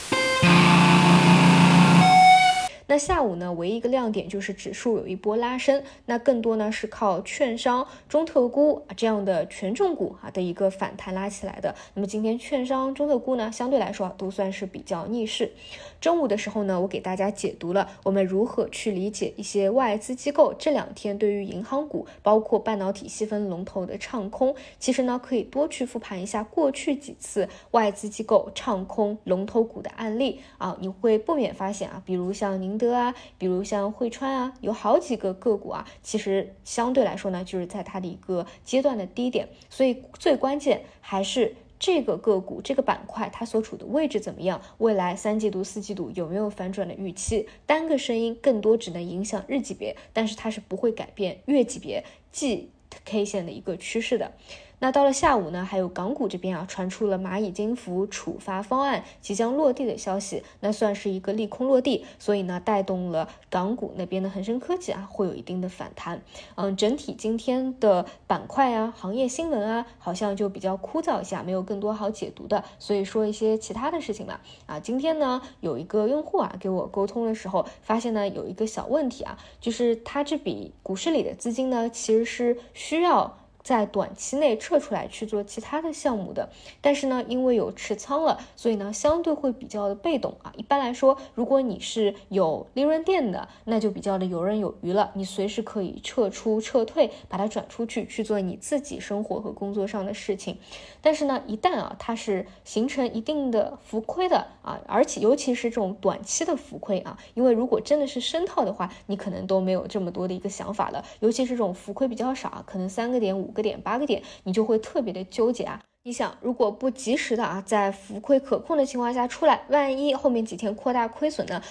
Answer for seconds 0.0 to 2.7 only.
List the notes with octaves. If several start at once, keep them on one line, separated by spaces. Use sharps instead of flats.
C5
D3 F3
F#5